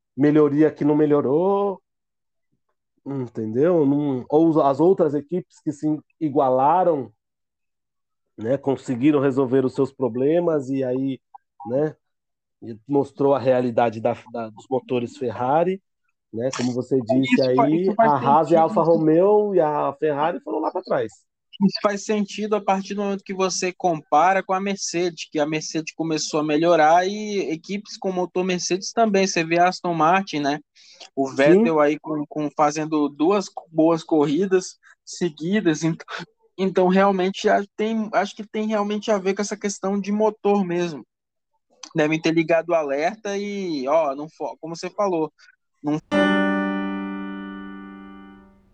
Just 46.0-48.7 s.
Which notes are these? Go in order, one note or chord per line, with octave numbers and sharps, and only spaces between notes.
F#3 G3 D4